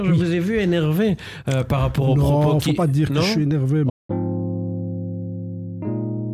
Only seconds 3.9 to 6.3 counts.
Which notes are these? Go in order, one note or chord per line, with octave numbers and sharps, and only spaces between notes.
G#2 F3 C4
A#2 G#3 D#4